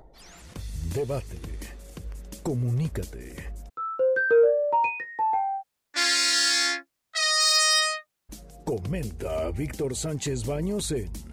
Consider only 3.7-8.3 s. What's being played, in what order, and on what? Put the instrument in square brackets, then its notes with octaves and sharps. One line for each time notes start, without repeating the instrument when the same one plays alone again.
[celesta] E6
C5
G6
A#4
D5
A#5
D#7
A#6
A5
G5
[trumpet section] C#4 F4
D#5